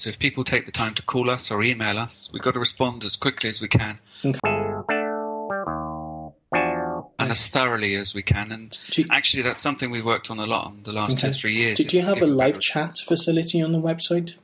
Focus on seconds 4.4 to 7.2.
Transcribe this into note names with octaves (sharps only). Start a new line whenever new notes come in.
G1 G#3 G#4 A4 E5
A3 D4 F#5 A5
G3
D#2
E2 F3 D4 F#4 G#5 A5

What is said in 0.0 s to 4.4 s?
So if people take the time to call us or email us, we've got to respond as quickly as we can Okay.